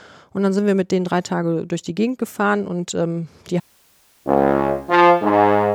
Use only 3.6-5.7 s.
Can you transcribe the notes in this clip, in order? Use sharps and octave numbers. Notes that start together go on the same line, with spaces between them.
C#2
F3
G#2